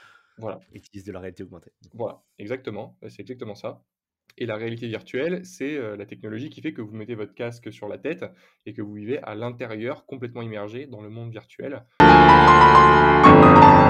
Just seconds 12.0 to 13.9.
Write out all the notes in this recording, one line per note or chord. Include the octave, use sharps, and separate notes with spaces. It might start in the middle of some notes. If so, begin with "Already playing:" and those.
Already playing: D2 D3 F3 A#3 A5
G#5
B5
C6
B5
C6
G1 F2 D3 C#6
D#6
A#5
A5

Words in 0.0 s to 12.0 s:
Voilà. Utilise de la réalité augmentée. Voilà, exactement. C'est exactement ça. Et la réalité virtuelle, c'est euh, la technologie qui fait que vous mettez votre casque sur la tête et que vous vivez à l'intérieur, complètement immergé dans le monde virtuel,